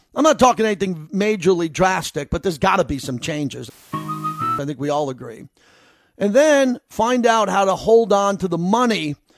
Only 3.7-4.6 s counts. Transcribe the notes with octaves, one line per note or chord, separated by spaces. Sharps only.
D#3 G#3 D#4 F#4 C#6
D#6
D#6
A#2 A#3 D#4 F#4 E6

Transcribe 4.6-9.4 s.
I think we all agree. And then find out how to hold on to the money